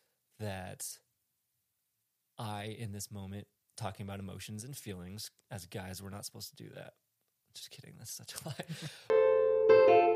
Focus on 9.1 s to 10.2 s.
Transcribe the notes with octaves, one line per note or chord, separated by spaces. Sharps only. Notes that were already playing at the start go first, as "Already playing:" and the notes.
Already playing: E2 A4 C5
A4 C5
F4 A4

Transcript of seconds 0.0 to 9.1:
that I, in this moment, talking about emotions and feelings, as guys, we're not supposed to do that. Just kidding. That's such a lie.